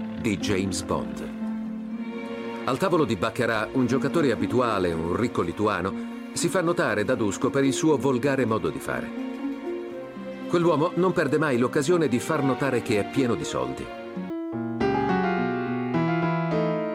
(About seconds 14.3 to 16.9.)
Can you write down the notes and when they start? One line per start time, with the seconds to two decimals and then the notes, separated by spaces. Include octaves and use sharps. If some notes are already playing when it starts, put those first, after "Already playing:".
Already playing: E4
14.52 A#2
14.80 C#2 G4
14.94 G#4
15.09 F#3 F#4
15.23 F4
15.37 B2
15.66 B2
15.94 E3 E4
16.08 F4
16.22 E3 E4
16.51 A3 D#4